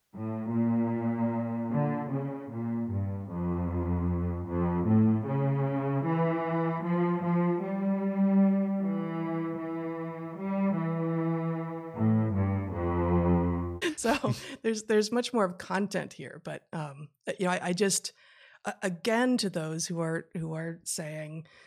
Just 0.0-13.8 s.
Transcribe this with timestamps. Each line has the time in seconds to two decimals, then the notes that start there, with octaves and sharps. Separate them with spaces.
0.14 A2
0.54 A#2
1.71 D3
2.11 C#3
2.51 A#2
2.90 G2
3.29 F2
4.47 F2
4.87 A2
5.26 C#3
6.05 E3
6.84 F3
7.23 F3
7.62 G3
8.80 E3
9.59 E3
10.39 G3
10.78 E3
11.96 A2
12.35 G2
12.75 F2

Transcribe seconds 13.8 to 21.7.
so there's there's much more of content here but um you know i, I just uh, again to those who are who are saying